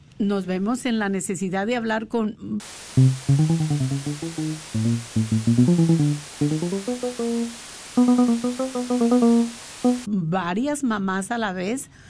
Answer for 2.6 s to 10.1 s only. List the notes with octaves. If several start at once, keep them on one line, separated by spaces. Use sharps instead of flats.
C3
C#3
D#3
E3
D#3
D3
C3
C#3
D3
E3
D#3
A2
A#2
A2
A2
A#2
B2
F3
E3
E3
D3
D3
D#3
F3
G3
B3
B3
A#3
B3
B3
B3
A#3
B3
C4
B3
B3
A#3
B3
A#3
B3